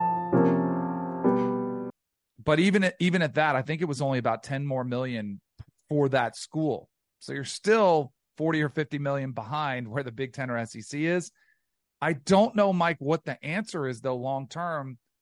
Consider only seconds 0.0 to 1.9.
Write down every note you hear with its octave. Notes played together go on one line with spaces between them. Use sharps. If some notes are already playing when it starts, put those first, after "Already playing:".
Already playing: F3 A5
C3 F3 A#3 C#4
B2 G3 B3